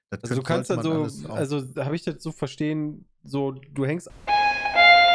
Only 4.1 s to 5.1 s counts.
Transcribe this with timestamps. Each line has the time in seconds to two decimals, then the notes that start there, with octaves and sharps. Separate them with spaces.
4.28 G#5
4.76 F5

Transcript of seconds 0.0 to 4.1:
Das Also du kannst man so, also habe ich das so verstehen, so du hängst